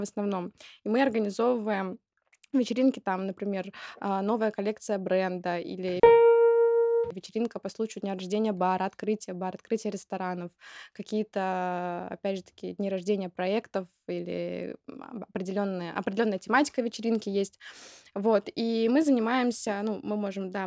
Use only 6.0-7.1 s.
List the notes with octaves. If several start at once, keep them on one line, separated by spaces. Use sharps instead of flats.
A#4